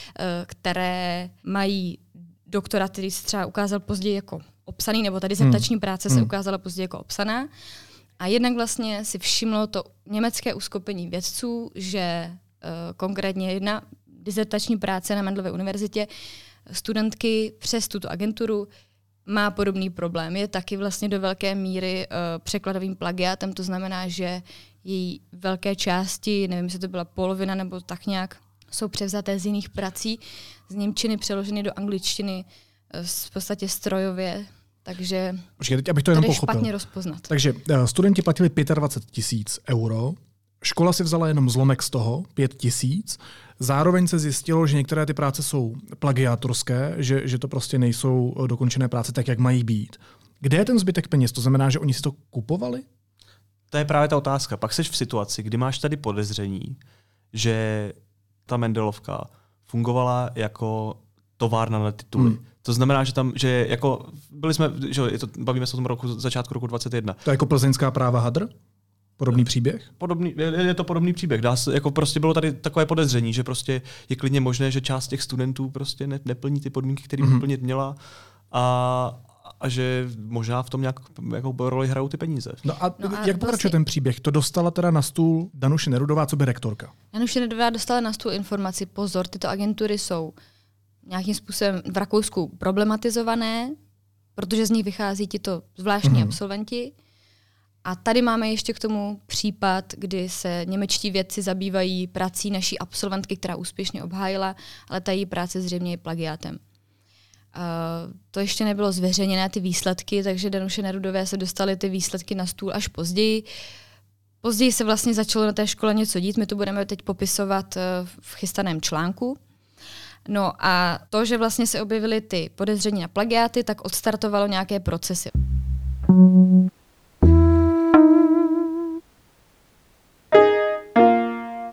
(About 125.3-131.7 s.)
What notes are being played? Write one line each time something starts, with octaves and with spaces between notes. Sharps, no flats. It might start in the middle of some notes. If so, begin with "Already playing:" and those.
C2
F#3
E2 E4
D#4
D#4 G#4
A#3 F4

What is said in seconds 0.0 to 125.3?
eh, které mají doktora, který se třeba ukázal později jako obsaný, nebo ta dizertační hmm. práce se hmm. ukázala později jako obsaná. A jednak vlastně si všimlo to německé uskupení vědců, že uh, konkrétně jedna dizertační práce na Mendlově univerzitě studentky přes tuto agenturu má podobný problém. Je taky vlastně do velké míry uh, překladovým plagiátem, to znamená, že její velké části, nevím, jestli to byla polovina nebo tak nějak, jsou převzaté z jiných prací, z Němčiny přeloženy do angličtiny uh, v podstatě strojově, takže Počkej, teď, abych to jenom pochopil. špatně rozpoznat. Takže uh, studenti platili 25 tisíc euro, Škola si vzala jenom zlomek z toho, pět tisíc. Zároveň se zjistilo, že některé ty práce jsou plagiátorské, že, že to prostě nejsou eh, dokončené práce tak, jak mají být. Kde je ten zbytek peněz? To znamená, že oni si to kupovali? To je právě ta otázka. Pak jsi v situaci, kdy máš tady podezření, že ta Mendelovka fungovala jako továrna na tituly. Hmm. To znamená, že tam, že jako, byli jsme, že je to, bavíme se o tom roku, začátku roku 21. To je jako plzeňská práva hadr? Podobný příběh? Podobný, je, je to podobný příběh. Dá se, jako prostě bylo tady takové podezření, že prostě je klidně možné, že část těch studentů prostě ne, neplní ty podmínky, které by mm-hmm. plnit měla a, a že možná v tom nějak jako roli hrajou ty peníze. No a, no a jak pokračuje vlastně... ten příběh? To dostala teda na stůl Danuše Nerudová, co by rektorka? Danuše Nerudová dostala na stůl informaci, pozor, tyto agentury jsou nějakým způsobem v Rakousku problematizované, protože z nich vychází tito zvláštní mm-hmm. absolventi a tady máme ještě k tomu případ, kdy se němečtí vědci zabývají prací naší absolventky, která úspěšně obhájila, ale ta její práce zřejmě je plagiátem. to ještě nebylo zveřejněné, ty výsledky, takže Danuše Nerudové se dostaly ty výsledky na stůl až později. Později se vlastně začalo na té škole něco dít, my to budeme teď popisovat v chystaném článku. No a to, že vlastně se objevily ty podezření na plagiáty, tak odstartovalo nějaké procesy,